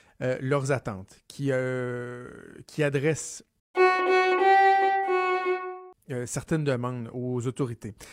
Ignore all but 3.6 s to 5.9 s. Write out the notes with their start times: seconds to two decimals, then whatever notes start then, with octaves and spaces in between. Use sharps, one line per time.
3.76 F#4
4.09 F#4
4.41 G4
5.05 F#4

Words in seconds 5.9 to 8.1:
euh, certaines demandes aux autorités.